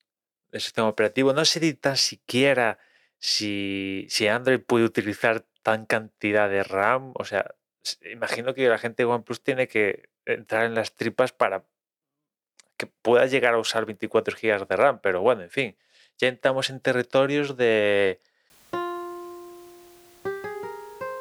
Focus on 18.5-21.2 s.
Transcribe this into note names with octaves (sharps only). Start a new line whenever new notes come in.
F4
G4
G#4
A#4
C5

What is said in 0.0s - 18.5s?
el sistema operativo. No sé ni tan siquiera si, si Android puede utilizar tan cantidad de RAM. O sea, imagino que la gente de OnePlus tiene que entrar en las tripas para que pueda llegar a usar 24 GB de RAM. Pero bueno, en fin, ya entramos en territorios de,